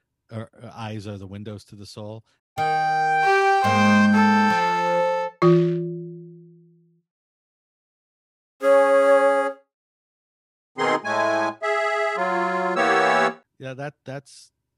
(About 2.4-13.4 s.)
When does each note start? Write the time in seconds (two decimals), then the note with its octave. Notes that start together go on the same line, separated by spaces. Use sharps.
2.58 D#3 G5
3.24 G4
3.64 G#2 G#3 A#3 C5
4.14 A4
4.50 F3
5.42 E3 F4
8.62 C#4 G#4 C#5
10.78 B2 D#3 C4 D#4 G#4 C6
11.04 A2 G#3 A3 G#5
11.62 G#4 E5
12.17 F#3 F4
12.76 E3 A#3 B3 G4 C#5 E6